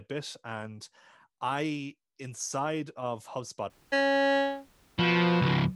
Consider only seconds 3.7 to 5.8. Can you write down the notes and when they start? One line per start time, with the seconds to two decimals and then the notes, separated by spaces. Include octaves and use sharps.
3.93 C#4
4.99 B2 F3
5.42 C#2 F3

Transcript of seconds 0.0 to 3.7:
bit, and I inside of HubSpot,